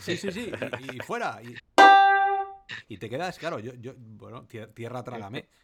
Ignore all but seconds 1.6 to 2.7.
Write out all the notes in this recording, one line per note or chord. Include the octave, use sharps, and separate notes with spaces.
G4